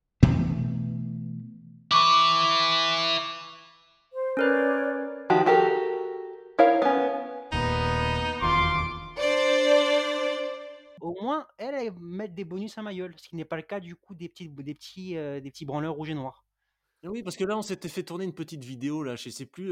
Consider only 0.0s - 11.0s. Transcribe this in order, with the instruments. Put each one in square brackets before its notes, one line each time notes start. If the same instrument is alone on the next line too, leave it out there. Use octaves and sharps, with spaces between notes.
[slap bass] B2 E3 A3 B3
[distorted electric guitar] E4 B4 [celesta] C#6 D6
[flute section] C5
[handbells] C#4 A#4 B4 [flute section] C#5 D5
[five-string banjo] D#3 F3 F#4 G4
F#4 G4 A4 A#4
E4 A#4 C#5 F5
B3 C#4
[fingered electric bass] D#1 D#2 A#2 [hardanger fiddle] B3 [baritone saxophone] D#4
[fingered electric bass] E1 D#2 [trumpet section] F4 C6 [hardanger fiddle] D6
[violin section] D4 C5 D5